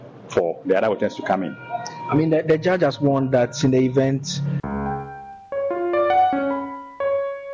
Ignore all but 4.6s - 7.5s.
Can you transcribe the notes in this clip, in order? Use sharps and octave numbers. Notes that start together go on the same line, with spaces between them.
C#2
G5
C#5
F4
D5
F#5
C#4
B5
C#5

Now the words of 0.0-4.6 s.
for the other witness to come in. I mean, the, the judge has warned that in the event